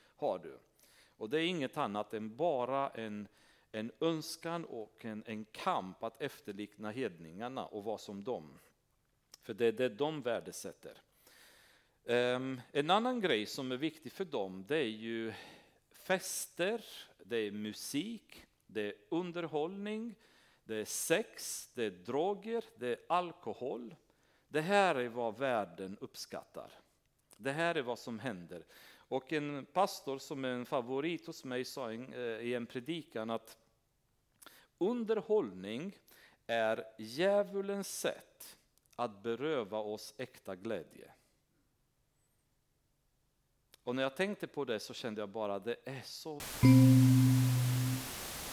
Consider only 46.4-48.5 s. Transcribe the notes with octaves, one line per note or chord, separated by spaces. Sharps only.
B2 C4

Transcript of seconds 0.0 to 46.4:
har du. Och det är inget annat än bara en, en önskan och en, en kamp att efterlikna hedningarna och vara som dem. För det är det de värdesätter. Um, en annan grej som är viktig för dem det är ju fester, det är musik, det är underhållning, det är sex, det är droger, det är alkohol. Det här är vad världen uppskattar. Det här är vad som händer. Och en pastor som är en favorit hos mig sa eh, i en predikan att underhållning är djävulens sätt att beröva oss äkta glädje. Och när jag tänkte på det så kände jag bara att det är så